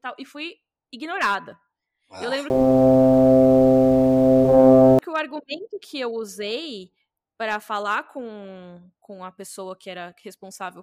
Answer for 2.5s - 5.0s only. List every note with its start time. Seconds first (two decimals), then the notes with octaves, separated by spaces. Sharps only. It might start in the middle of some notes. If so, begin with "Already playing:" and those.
Already playing: C3
4.44 C3